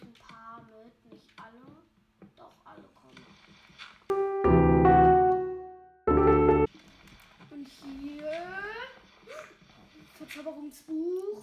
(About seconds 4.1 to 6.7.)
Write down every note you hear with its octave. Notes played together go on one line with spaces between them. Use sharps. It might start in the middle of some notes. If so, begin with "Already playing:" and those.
Already playing: G4
D2 C3 E3 G4
F#4
D2 D3 A4
G4
A4
A4